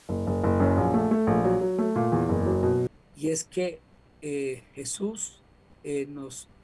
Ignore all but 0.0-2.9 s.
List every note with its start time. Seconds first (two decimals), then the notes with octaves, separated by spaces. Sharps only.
0.09 F#1
0.27 F#1
0.43 F#1
0.60 F#2
0.77 A#1
0.94 A3
1.11 A3
1.27 A#1
1.44 F#3
1.61 F#3
1.78 A3
1.96 A#2
2.12 E2
2.29 F#1
2.46 F#3
2.63 B2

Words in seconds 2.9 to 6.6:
y es que eh, Jesús eh, nos